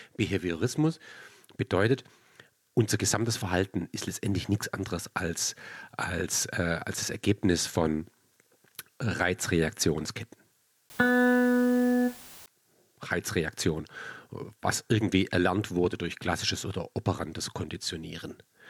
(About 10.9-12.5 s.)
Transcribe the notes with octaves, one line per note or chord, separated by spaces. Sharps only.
B3